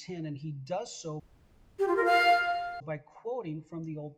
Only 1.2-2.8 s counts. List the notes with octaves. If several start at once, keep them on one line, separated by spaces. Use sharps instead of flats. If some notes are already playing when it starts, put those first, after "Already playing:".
G4
F4
A#4
F5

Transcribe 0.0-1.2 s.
10, and he does so